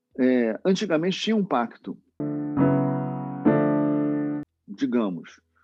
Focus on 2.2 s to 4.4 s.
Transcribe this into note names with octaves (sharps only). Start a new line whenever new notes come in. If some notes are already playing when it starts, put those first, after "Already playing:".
Already playing: D3 F3 A3 D4
C#3 F#3 B3 E4
D3 F3 A3 D4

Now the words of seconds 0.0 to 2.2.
é, antigamente tinha um pacto,